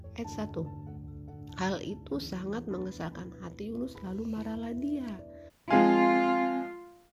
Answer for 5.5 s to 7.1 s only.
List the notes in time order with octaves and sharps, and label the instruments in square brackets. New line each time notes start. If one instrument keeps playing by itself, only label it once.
[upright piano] F3 G#3 F5 [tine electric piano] C4 G#5 [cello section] F4